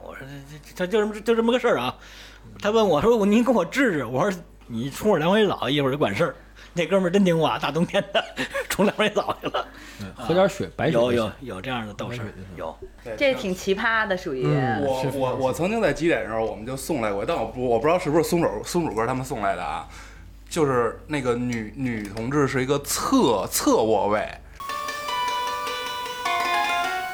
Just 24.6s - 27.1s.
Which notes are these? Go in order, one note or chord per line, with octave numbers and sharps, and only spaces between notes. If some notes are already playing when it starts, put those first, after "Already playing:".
Already playing: C#6
D5
D5
B4 B5
B4
D5
B4
B4
B4
F4 C#6
F4 B5
G#5
F4 F5
F#4 F#5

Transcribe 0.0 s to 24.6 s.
我说这这这就这么就这么个事儿啊。他问我说我您给我治治，我说你冲我两回澡，一会儿就管事儿。那哥们儿真听话，大冬天的冲两回澡去了。喝点水，白水有有有这样的斗事儿，有。这挺奇葩的，属于。嗯我我我曾经在几点的时候，我们就送来过，但我不我不知道是不是松鼠松鼠哥他们送来的啊，就是那个女女同志是一个侧侧卧位，